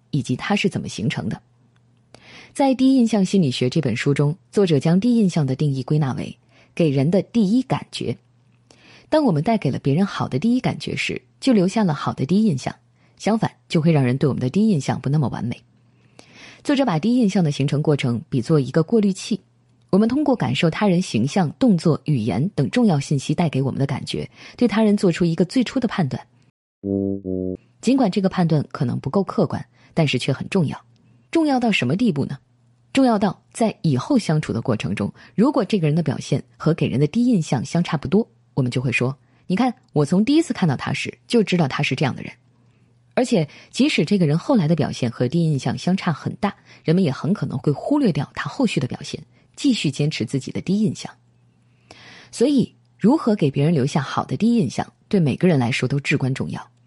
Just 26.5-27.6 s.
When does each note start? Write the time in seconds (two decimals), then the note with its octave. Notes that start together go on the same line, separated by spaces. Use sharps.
26.85 G2
27.25 F#2